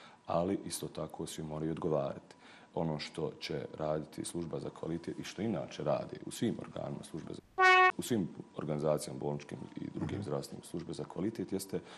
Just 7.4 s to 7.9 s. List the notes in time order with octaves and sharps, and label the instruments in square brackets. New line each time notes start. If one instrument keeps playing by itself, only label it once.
[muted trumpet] F#4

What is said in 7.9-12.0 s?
u svim organizacijama bolničkim i drugim zdravstvenim službe za kvalitet jeste